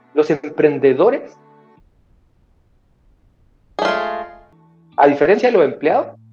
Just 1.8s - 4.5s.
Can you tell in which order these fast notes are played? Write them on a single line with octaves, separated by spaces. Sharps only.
G#4 A3 F4 G#3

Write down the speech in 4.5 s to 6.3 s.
a diferencia de los empleados,